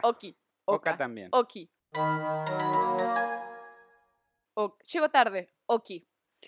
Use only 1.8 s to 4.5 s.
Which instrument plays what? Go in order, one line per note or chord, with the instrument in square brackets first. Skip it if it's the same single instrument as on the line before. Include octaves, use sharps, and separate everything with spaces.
[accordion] D#3 [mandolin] B5
[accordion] D#3
[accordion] F#3 [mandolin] A#5
[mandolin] B5
[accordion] A#3 [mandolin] A#5
[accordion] A#3 [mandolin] A#5
[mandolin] G#5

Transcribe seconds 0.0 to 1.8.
Oki. Oka Oka. también. Oki.